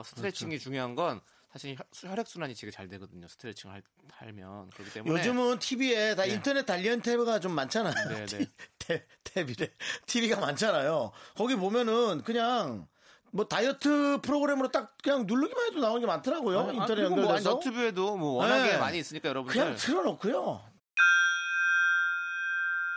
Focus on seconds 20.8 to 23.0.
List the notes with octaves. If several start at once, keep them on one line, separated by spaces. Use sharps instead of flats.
F6 G6 D#7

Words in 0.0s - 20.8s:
스트레칭이 그렇죠. 중요한 건 사실 혈액 순환이 되게 잘 되거든요. 스트레칭 할, 하면 그렇기 때문에 요즘은 TV에 다 인터넷 달리는 탭가 좀 많잖아요. 네, 네. 탭, 탭이래. TV가 많잖아요. 거기 보면은 그냥 뭐 다이어트 프로그램으로 딱 그냥 누르기만 해도 나오는 게 많더라고요. 아니, 인터넷 뭐 연결돼서. 너튜브에도 뭐 워낙에 네. 많이 있으니까 여러분들 그냥 틀어놓고요.